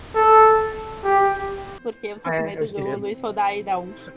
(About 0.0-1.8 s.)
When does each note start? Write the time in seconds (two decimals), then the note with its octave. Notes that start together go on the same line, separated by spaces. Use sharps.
0.15 A4
1.04 G4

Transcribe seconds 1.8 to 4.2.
Porque eu tô é, com medo do Luiz rodar e dar um.